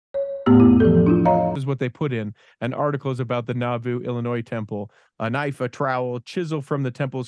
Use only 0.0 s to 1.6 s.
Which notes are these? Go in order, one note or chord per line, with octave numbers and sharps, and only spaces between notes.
C#5
A2 A3 B3 G4 E6
F2 E4
E3 F3 G4 A4
D4 E4 F4
C#5 D#5 F5 A#5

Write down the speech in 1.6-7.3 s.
is what they put in. And articles about the Nauvoo, Illinois temple, a knife, a trowel, chisel from the temple's